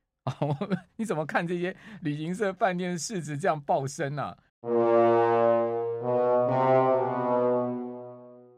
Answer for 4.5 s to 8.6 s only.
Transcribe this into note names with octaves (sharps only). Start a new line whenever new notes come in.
A#2
B2
C3
B2